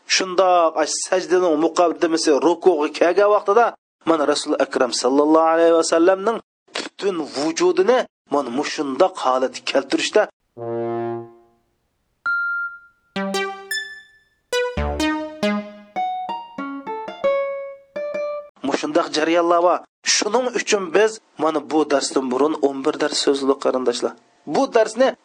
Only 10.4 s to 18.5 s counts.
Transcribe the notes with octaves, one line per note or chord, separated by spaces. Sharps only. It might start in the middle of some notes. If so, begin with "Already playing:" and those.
A#2
F6
G3
G4
A6
B4
D2
D#4
G#3
F#5
A#5
C#4
A4
F5
C#5
D5
D5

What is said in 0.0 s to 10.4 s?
Shundoq sajdaning muqaddimasi rukuga kelgan vaqtida mana rasul akram sallallohu alayhi vasallamning butun vujudini mana mushundoq holat keltirishda